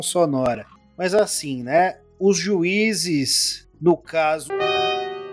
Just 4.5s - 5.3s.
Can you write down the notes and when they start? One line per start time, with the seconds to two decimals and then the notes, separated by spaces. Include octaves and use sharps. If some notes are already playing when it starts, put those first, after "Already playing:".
Already playing: G4
4.60 F#4 D#5
4.75 F#4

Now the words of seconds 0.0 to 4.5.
sonora. Mas assim, né? Os juízes, no caso,